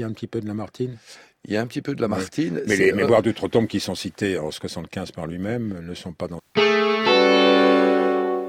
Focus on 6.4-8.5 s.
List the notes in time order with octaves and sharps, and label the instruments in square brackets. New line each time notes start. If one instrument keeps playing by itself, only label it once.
[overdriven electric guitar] A3 [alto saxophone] G#4
[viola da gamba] G3 C#4 [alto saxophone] F#4 [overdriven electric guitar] A4 [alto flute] B4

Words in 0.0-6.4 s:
Il y a un petit peu de Lamartine. Il y a un petit peu de Lamartine. Mais les mémoires d'outre-tombe qui sont citées en 75 par lui-même ne sont pas dans